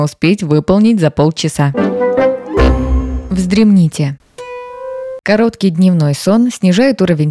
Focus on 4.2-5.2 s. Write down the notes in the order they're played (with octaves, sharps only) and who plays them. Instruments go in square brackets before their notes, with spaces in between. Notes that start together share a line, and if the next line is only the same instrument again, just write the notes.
[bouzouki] B4
[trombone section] C5